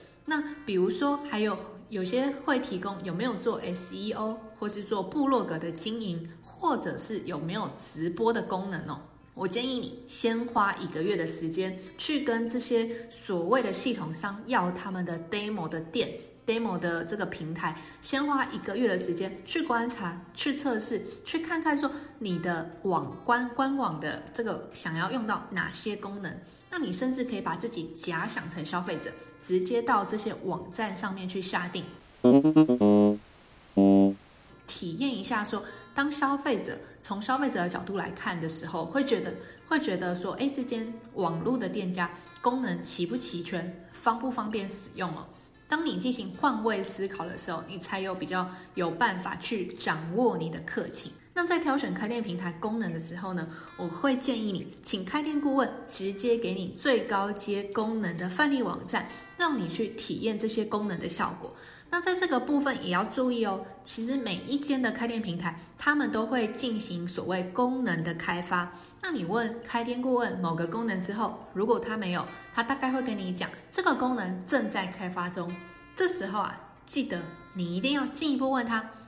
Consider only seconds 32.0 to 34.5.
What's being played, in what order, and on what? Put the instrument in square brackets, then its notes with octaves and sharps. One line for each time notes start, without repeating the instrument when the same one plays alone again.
[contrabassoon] B2
C#3
D#3
D#3
B2
G#2
G2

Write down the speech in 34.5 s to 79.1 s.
体验一下说，当消费者从消费者的角度来看的时候，会觉得会觉得说，哎，这间网络的店家功能齐不齐全，方不方便使用哦。当你进行换位思考的时候，你才有比较有办法去掌握你的客情。那在挑选开店平台功能的时候呢，我会建议你请开店顾问直接给你最高阶功能的范例网站，让你去体验这些功能的效果。那在这个部分也要注意哦。其实每一间的开店平台，他们都会进行所谓功能的开发。那你问开店顾问某个功能之后，如果他没有，他大概会跟你讲这个功能正在开发中。这时候啊，记得你一定要进一步问他